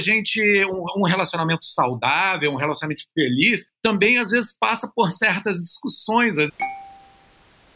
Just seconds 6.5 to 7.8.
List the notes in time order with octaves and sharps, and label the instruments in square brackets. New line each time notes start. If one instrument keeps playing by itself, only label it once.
[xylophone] G5 C#7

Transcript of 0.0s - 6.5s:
gente um, relacionamento saudável, um relacionamento feliz, também às vezes passa por certas discussões, às